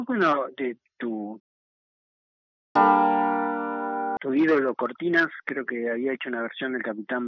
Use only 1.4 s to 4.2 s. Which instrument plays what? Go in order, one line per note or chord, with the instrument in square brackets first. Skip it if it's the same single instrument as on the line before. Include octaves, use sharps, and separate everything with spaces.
[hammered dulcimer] G3 A#3 D4